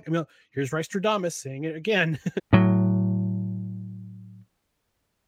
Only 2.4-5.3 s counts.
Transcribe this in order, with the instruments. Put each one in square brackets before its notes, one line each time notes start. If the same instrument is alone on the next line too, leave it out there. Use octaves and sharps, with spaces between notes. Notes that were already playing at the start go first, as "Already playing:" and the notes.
[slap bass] A2 F#3